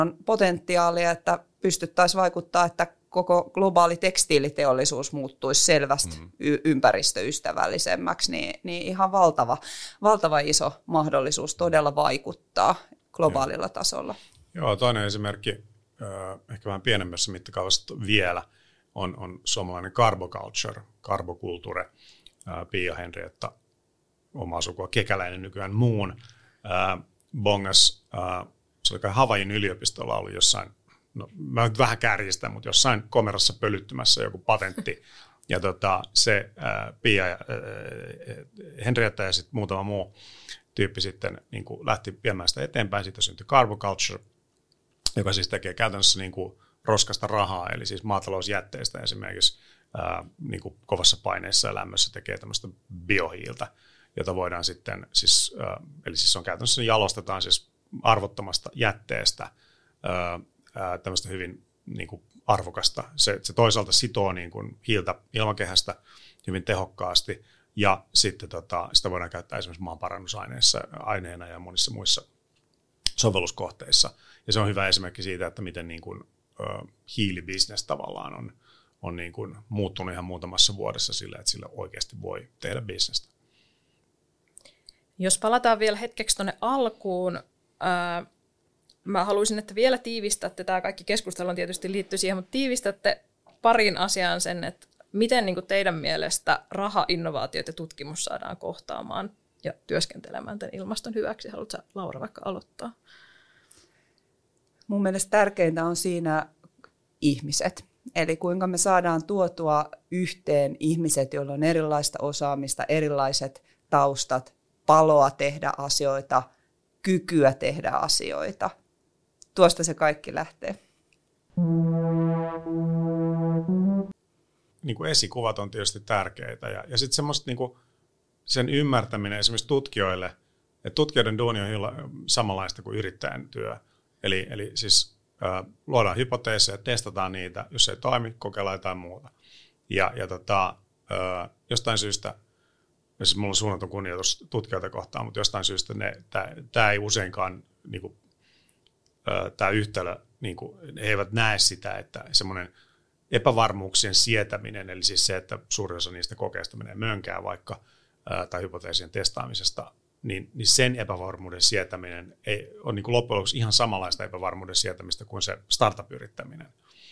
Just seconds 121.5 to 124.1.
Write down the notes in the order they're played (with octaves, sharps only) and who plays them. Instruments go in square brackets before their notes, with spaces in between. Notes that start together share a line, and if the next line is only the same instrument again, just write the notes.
[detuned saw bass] F3
E3
E3
F#3
G3